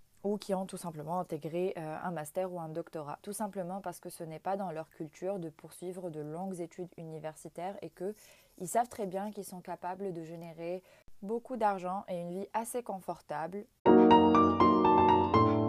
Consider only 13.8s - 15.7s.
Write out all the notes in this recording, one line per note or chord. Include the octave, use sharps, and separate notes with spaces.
F#3 A#3 D#4 F#4 A#5
A#5
D6
F#3 A#3 D#4 F#4 C6
A5
A5
A#5
A2 A3 D4 C6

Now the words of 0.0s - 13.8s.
ou qui ont tout simplement intégré euh, un master ou un doctorat. Tout simplement parce que ce n'est pas dans leur culture de poursuivre de longues études universitaires et qu'ils savent très bien qu'ils sont capables de générer beaucoup d'argent et une vie assez confortable.